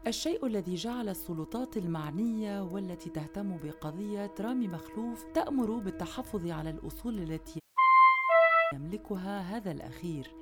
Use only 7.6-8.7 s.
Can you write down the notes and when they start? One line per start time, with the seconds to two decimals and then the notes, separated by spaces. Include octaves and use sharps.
7.78 C6
8.30 E5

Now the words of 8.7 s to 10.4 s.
يملكها هذا الأخير.